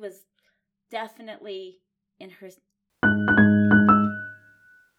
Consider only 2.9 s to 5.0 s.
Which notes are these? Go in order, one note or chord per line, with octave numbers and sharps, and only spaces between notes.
G#2 F#6
F#6
G#2 G#6
G#2 F#6
E6